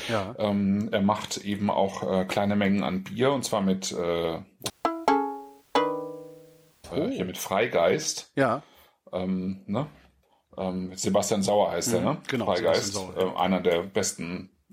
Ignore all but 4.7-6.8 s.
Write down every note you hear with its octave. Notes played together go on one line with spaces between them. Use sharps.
E4
C#4 G#4 A4
D#3 D4 B4